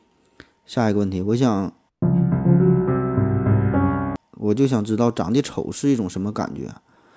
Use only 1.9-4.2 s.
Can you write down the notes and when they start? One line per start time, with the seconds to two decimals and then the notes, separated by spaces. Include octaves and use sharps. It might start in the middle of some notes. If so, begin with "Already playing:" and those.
2.02 C2 C#3 F3
2.32 C2
2.46 C#3 F3
2.60 F#3
2.88 C3
3.17 C2 G#2
3.45 C2 G#2
3.74 F#2 C#4